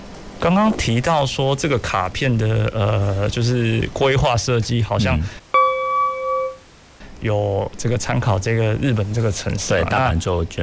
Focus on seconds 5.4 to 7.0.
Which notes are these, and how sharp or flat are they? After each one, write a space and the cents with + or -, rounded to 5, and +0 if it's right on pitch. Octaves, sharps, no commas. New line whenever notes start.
C5 +0 D6 -45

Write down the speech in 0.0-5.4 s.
刚刚提到说这个卡片的呃，就是规划设计好像